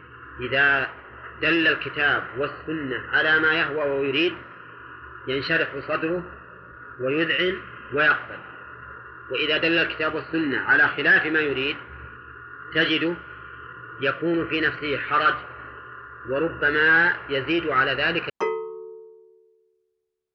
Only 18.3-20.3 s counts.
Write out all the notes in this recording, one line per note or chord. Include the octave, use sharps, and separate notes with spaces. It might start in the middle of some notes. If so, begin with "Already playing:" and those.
F#4 A4 A#5 C#6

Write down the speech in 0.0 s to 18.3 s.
إذا دل الكتاب والسنة على ما يهوى ويريد ينشرح صدره ويذعن ويقبل. وإذا دل الكتاب والسنة على خلاف ما يريد تجده يكون في نفسه حرج وربما يزيد على ذلك